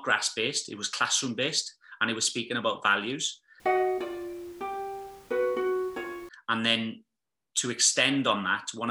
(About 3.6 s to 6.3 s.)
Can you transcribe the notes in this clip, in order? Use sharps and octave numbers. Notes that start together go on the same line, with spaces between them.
F#4 D#5 F#5
F4 D5
G4
F#4 B4
F#4
F4 C#5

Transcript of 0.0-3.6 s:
grass based, it was classroom based. And it was speaking about values.